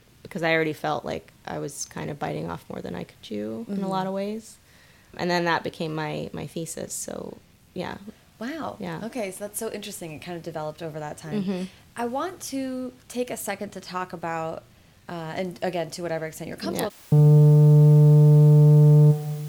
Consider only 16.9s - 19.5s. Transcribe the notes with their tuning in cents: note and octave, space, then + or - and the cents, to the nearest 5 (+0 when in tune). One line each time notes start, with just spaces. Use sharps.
D3 +30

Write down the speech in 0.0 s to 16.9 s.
because I already felt like I was kind of biting off more than I could chew in a lot of ways. And then that became my, my thesis. So, yeah. Wow. Yeah. Okay, so that's so interesting. It kind of developed over that time. Mm-hmm. I want to take a second to talk about, uh, and again, to whatever extent you're comfortable Yeah.